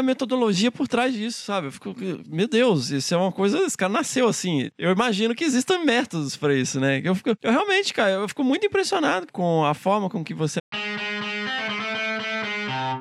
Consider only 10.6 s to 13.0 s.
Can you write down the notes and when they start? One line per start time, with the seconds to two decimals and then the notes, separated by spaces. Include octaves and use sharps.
10.74 G#3
10.98 G#3
11.22 G#3
11.47 C4
11.58 A3
11.69 G#3
11.80 A3
11.95 A3
12.20 A3
12.43 G#3
12.68 C3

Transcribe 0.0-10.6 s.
a metodologia por trás disso, sabe? Eu fico, meu Deus, isso é uma coisa, esse cara nasceu assim. Eu imagino que existam métodos pra isso, né? Eu, fico, eu realmente, cara, eu fico muito impressionado com a forma com que você